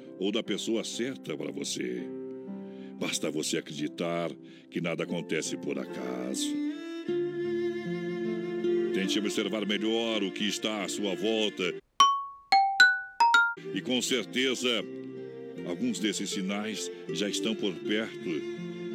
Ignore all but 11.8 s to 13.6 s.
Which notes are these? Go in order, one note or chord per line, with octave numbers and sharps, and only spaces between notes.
C#6
G5
F#6
A#5
F6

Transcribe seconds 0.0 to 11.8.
ou da pessoa certa para você. Basta você acreditar que nada acontece por acaso. Tente observar melhor o que está à sua volta